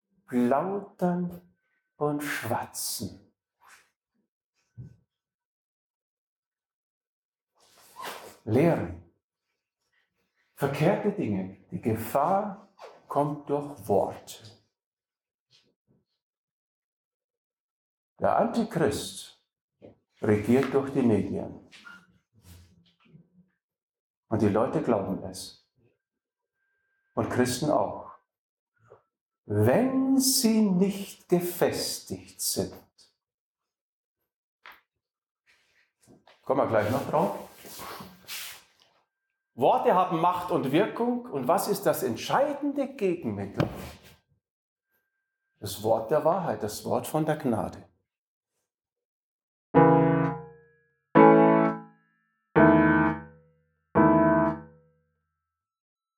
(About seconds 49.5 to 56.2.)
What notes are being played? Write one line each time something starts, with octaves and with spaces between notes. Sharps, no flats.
D#2 C#3 E3
E3 A3 C#4 E4 A4
E2 D#3 A3 E4
E2 D#3 A3 E4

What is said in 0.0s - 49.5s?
plaudern und schwatzen. Lehren, verkehrte Dinge. Die Gefahr kommt durch Worte. Der Antichrist regiert durch die Medien. Und die Leute glauben es. Und Christen auch. Wenn sie nicht gefestigt sind. Kommen wir gleich noch drauf. Worte haben Macht und Wirkung. Und was ist das entscheidende Gegenmittel? Das Wort der Wahrheit, das Wort von der Gnade.